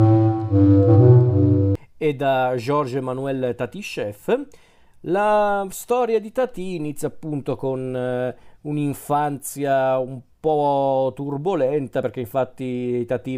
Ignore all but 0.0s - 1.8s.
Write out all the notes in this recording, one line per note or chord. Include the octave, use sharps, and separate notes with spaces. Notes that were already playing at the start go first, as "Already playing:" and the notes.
Already playing: A2
G2
A2
B2
G2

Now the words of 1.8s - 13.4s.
e da Georges Emmanuel Tati Chef la storia di Tati inizia appunto con eh, un'infanzia un po' turbolenta perché infatti Tati